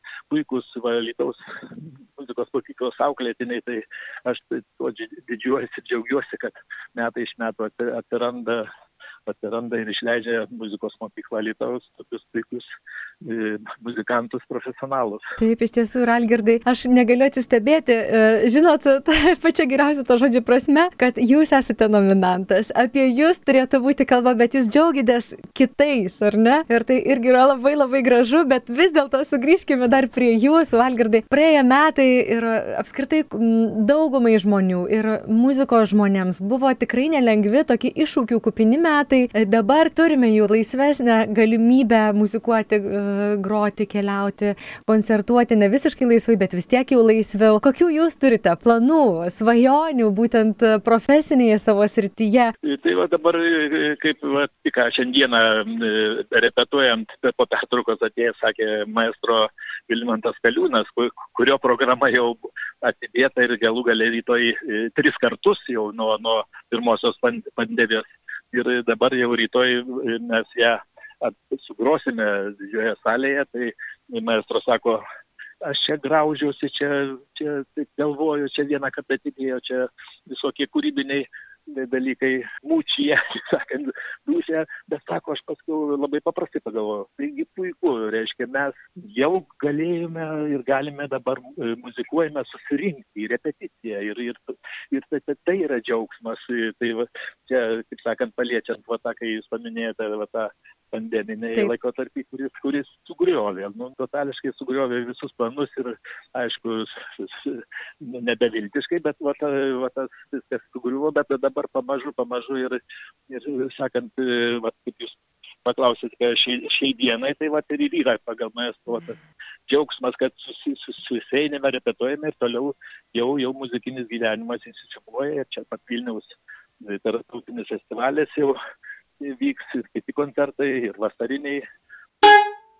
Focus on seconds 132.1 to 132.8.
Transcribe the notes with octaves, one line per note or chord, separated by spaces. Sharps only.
G#4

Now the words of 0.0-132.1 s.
puikus Valytaus muzikos mokyklos auklėtiniai, tai aš tai tuo didžiuojuosi džiaugiuosi, kad metai iš metų atsiranda atsiranda ir išleidžia muzikos mokykla Lietuvos tokius puikius muzikantus profesionalus. Taip, iš tiesų, Ralgirdai, aš negaliu atsistebėti, e, žinot, pačia geriausia to žodžio prasme, kad jūs esate nominantas, apie jūs turėtų būti kalba, bet jūs džiaugitės kitais, ar ne? Ir tai irgi yra labai labai gražu, bet vis dėlto sugrįžkime dar prie jūsų, Algirdai. Praėję metai ir apskritai daugumai žmonių ir muzikos žmonėms buvo tikrai nelengvi, tokie iššūkių kupini metai dabar turime jau laisvesnę galimybę muzikuoti, e, groti, keliauti, koncertuoti, ne visiškai laisvai, bet vis tiek jau laisviau. Kokių jūs turite planų, svajonių būtent profesinėje savo srityje? Tai va dabar, kaip va, tik ką šiandieną repetuojant, po pertraukos atėjęs, sakė maestro Vilmantas Kaliūnas, kurio programa jau atidėta ir galų galę rytoj e, tris kartus jau nuo, nuo pirmosios pandemijos ir dabar jau rytoj mes ją sugrosime didžioje salėje, tai maestro sako, aš čia graužiuosi, čia, čia taip galvoju, čia vieną kartą atidėjo, čia visokie kūrybiniai dalykai mūčyje, sakant, dūšė, bet sako, aš paskui labai paprastai pagalvojau, taigi puiku, reiškia, mes jau galėjome ir galime dabar e, muzikuojame susirinkti į repeticiją ir, ir, ir tai, tai, tai yra džiaugsmas, tai va, čia, kaip sakant, paliečiant, va tą, kai jūs paminėjote, va tą pandeminiai laikotarpį, kuris, kuris sugriovė, nu, totališkai sugriovė visus planus ir, aišku, nebeviltiškai, bet va, va, tas viskas sugriuvo, bet dabar pamažu, pamažu ir, ir sakant, va, kaip jūs paklausėte, kad šiai, šiai dienai, tai va ir yra pagal maestro tas džiaugsmas, kad susiseinėme, repetuojame ir toliau jau, jau muzikinis gyvenimas įsisipuoja ir čia pat Vilniaus tarptautinis festivalis jau vyks ir kiti koncertai, ir vasariniai